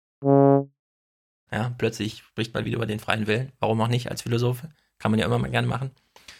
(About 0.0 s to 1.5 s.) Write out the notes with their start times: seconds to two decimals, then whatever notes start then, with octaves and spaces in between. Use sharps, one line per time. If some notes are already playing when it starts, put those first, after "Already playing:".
0.24 C#3